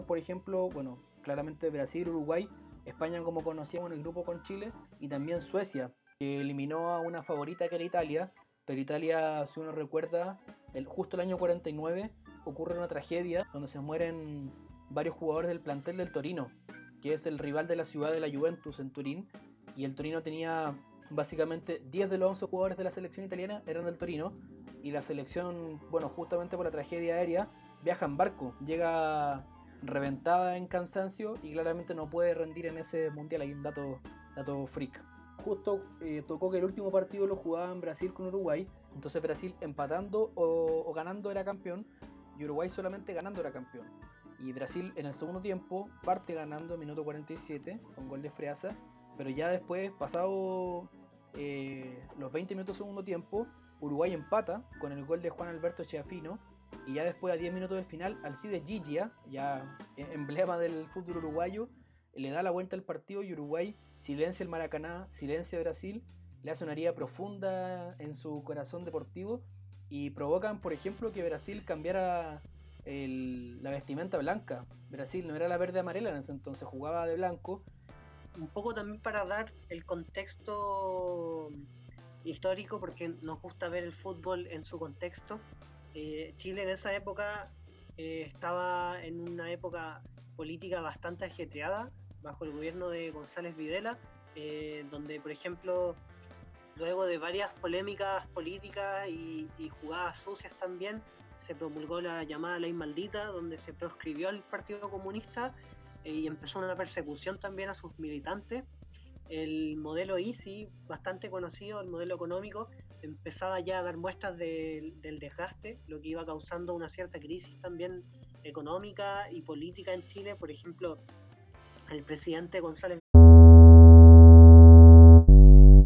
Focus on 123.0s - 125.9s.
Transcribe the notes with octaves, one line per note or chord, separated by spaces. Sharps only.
E2
G1